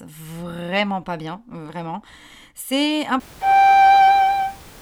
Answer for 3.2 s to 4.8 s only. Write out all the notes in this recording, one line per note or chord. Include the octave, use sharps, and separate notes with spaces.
G5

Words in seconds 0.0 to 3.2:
vraiment pas bien, vraiment. C'est un